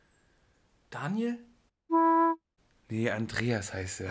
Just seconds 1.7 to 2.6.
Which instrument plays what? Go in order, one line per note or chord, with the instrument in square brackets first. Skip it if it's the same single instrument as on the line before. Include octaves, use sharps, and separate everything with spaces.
[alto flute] E4